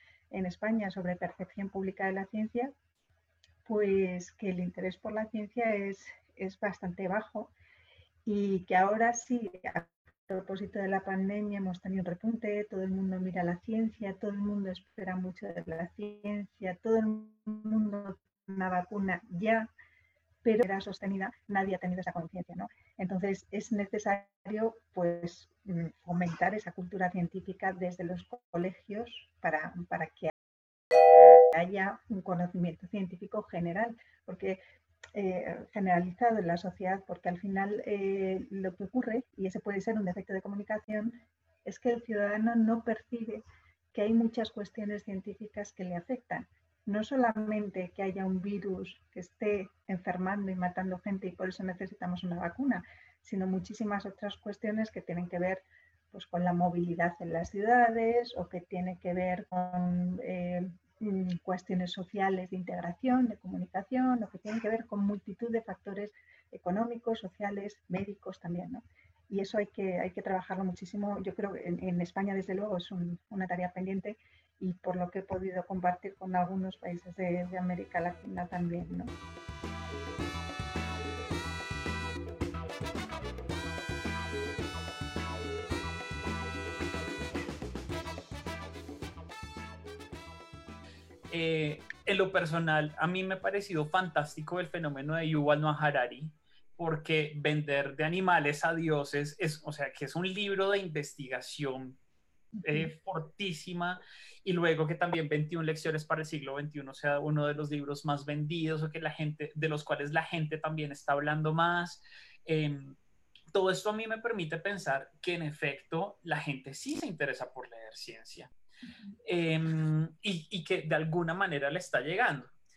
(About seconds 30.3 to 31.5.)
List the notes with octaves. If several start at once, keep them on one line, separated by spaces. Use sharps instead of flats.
B4 D#5 F5 G5